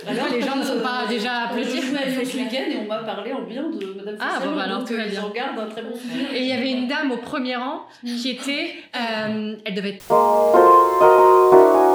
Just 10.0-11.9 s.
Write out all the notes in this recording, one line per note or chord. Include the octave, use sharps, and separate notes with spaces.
G#3 A#3
F4 F#4 A4 C5
F#4 A#4 D#5
A#5
D4 E4 F#4 A#4
G#5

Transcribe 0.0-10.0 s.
Alors, les gens ne sont pas déjà applaudis. Je suis ce week-end et on m'a parlé en bien de Madame Ah, bon, bah, alors tout va bien. regarde un très bon souvenir. Et il y avait une dame au premier rang qui était, euh, elle devait être